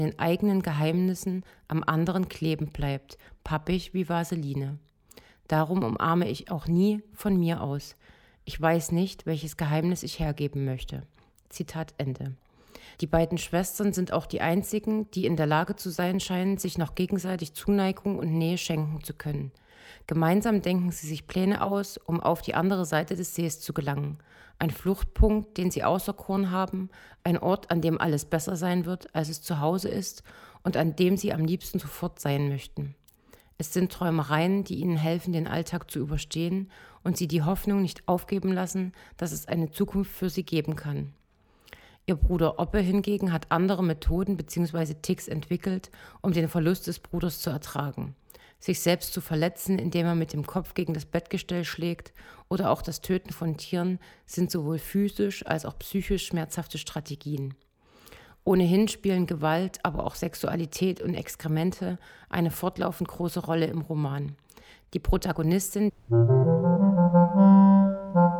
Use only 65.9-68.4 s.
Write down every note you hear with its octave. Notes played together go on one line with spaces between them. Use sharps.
A#2
C3
E3
F3
G3
F3
F3
G3
F3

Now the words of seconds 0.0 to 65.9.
den eigenen Geheimnissen am anderen kleben bleibt, pappig wie Vaseline. Darum umarme ich auch nie von mir aus. Ich weiß nicht, welches Geheimnis ich hergeben möchte. Zitat Ende. Die beiden Schwestern sind auch die einzigen, die in der Lage zu sein scheinen, sich noch gegenseitig Zuneigung und Nähe schenken zu können. Gemeinsam denken sie sich Pläne aus, um auf die andere Seite des Sees zu gelangen. Ein Fluchtpunkt, den sie auserkoren haben, ein Ort, an dem alles besser sein wird, als es zu Hause ist und an dem sie am liebsten sofort sein möchten. Es sind Träumereien, die ihnen helfen, den Alltag zu überstehen und sie die Hoffnung nicht aufgeben lassen, dass es eine Zukunft für sie geben kann. Ihr Bruder Oppe hingegen hat andere Methoden bzw. Ticks entwickelt, um den Verlust des Bruders zu ertragen. Sich selbst zu verletzen, indem er mit dem Kopf gegen das Bettgestell schlägt oder auch das Töten von Tieren sind sowohl physisch als auch psychisch schmerzhafte Strategien. Ohnehin spielen Gewalt, aber auch Sexualität und Exkremente eine fortlaufend große Rolle im Roman. Die Protagonistin,